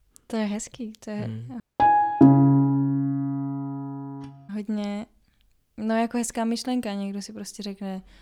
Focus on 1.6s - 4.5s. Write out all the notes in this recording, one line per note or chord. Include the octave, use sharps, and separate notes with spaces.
G#5
C#3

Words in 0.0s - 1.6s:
To je hezký, to je mm.